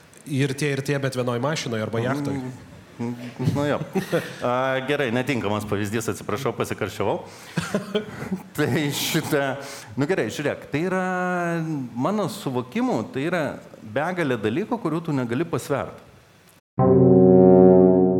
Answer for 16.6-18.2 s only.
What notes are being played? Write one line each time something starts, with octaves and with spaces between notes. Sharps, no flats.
F#2 C3